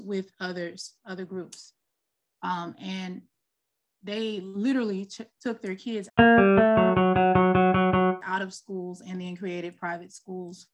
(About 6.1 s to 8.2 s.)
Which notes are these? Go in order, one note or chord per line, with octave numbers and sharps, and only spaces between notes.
A#3
G3
A3
F#3
F#3
F#3
F#3
F#3
F#3
F#3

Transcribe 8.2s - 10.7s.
out of schools and then created private schools